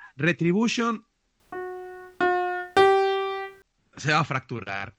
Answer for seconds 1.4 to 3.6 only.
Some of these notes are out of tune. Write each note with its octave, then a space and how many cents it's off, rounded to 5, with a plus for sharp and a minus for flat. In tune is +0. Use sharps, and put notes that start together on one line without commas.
F#4 -20
F4 +45
G4 -15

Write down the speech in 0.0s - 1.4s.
Retribution